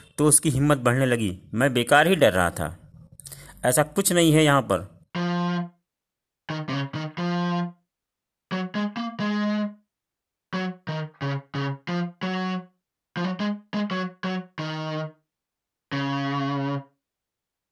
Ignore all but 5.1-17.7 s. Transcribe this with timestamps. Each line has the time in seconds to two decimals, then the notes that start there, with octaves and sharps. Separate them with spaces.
5.16 F3
6.50 D#3
6.69 C3
6.72 C#3
6.95 D#3
7.18 F3
8.52 F#3
8.75 G#3
8.97 A#3
9.20 G#3
10.54 F#3
10.88 D#3
11.22 C#3
11.55 C#3
11.88 F3
12.23 F#3
13.17 F3
13.24 F#3
13.40 G#3
13.74 G#3
13.91 F#3
14.24 F#3
14.59 D#3
15.93 C#3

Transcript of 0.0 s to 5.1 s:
तो उसकी हिम्मत बढ़ने लगी। मैं बेकार ही डर रहा था। ऐसा कुछ नहीं है यहाँ पर।